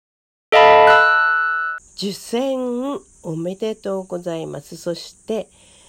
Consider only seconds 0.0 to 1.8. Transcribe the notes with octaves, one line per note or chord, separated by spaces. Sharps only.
A4 D#5 F5 A5 B5
E6 F#6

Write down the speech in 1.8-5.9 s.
受選おめでとうございます。そして、